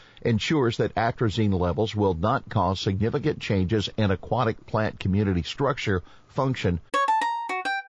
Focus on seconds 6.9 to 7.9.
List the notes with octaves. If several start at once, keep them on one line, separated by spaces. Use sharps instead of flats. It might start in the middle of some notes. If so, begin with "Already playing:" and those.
C#5
A5
A#5
F#4
G5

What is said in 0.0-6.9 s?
ensures that atrazine levels will not cause significant changes in aquatic plant community structure, function,